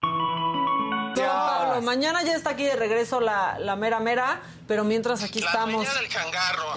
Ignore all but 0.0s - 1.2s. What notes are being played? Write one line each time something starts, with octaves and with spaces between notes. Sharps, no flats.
E3 C#6
B5
E3
B5
C#4 B5
C#6
A3
F#5